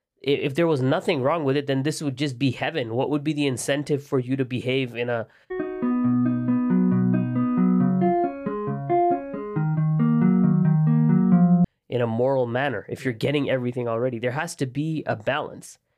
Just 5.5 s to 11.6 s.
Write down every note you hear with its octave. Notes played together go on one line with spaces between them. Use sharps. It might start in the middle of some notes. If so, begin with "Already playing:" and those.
Already playing: F#4
D#4
B3
B2
D#4
B3
F#3
B2
D#4
B3
F#3
C#3
F4
C#4
G#3
C#3
F4
C#4
G#3
D#3
D#3
A#3
F#3
D#3
D#3
A#3
F#3
F3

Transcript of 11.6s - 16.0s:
in a moral manner if you're getting everything already? There has to be a balance.